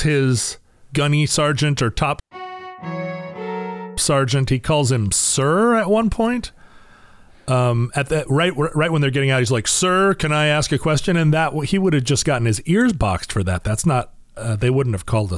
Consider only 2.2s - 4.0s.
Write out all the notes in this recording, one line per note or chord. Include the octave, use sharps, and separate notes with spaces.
F#4
E3 F#3 C#5
F#3 A4 A#4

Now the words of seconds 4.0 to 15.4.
sergeant, he calls him sir at one point. Um, at that right, right when they're getting out, he's like, "Sir, can I ask a question?" And that he would have just gotten his ears boxed for that. That's not uh, they wouldn't have called a